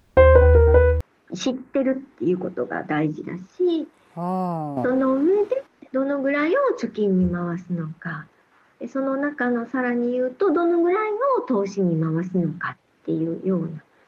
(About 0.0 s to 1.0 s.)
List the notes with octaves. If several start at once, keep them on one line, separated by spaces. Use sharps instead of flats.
D#2 C5
B4
D#2
A#4
D#2
B4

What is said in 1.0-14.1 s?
知ってるっていうことが大事だし、その上でどのぐらいを貯金に回すのか、その中のさらに言うと、どのぐらいを投資に回すのかっていうような